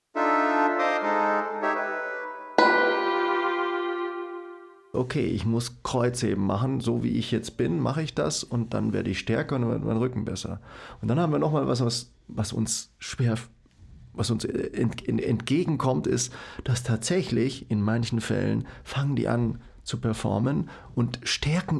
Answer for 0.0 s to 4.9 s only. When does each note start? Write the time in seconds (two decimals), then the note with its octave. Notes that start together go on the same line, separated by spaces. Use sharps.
0.16 D4 D#4 F4 A4 E5
0.79 C5 D#5 F5 C6 D6 D#6
1.03 G#3 D#4 A4
1.62 D#4 G4 C#5 E5
1.75 B4
2.58 F4 G4 B4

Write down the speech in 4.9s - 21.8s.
okay, ich muss Kreuzheben machen, so wie ich jetzt bin, mache ich das und dann werde ich stärker und dann wird mein Rücken besser. Und dann haben wir nochmal was, was, was uns schwer, was uns ent, entgegenkommt, ist, dass tatsächlich in manchen Fällen fangen die an zu performen und stärken